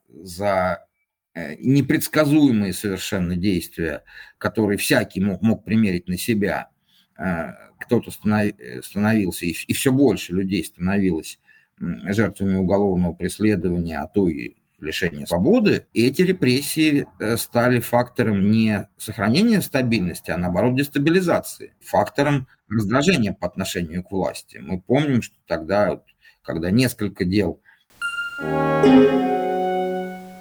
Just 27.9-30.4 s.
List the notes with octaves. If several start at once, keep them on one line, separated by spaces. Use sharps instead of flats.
F6
D#2 C#4
C4 G#4
F#3 F#5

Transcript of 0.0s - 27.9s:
за э, непредсказуемые совершенно действия, которые всякий мог, мог примерить на себя, э, кто-то становился, и все больше людей становилось жертвами уголовного преследования, а то и лишения свободы, и эти репрессии э, стали фактором не сохранения стабильности, а наоборот дестабилизации, фактором раздражения по отношению к власти. Мы помним, что тогда, когда несколько дел